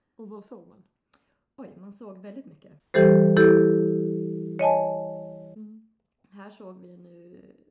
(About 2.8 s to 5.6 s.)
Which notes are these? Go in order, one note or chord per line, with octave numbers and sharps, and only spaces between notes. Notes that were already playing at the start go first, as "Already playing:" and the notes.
E3 G3 G4 A4 C5
E4 G4 A4
C#5 D#5 G#5 A5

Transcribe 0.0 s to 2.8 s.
Och vad såg man? Oj, man såg väldigt mycket.